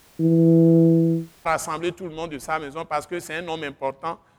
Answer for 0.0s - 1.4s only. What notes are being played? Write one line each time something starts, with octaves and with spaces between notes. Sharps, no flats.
E3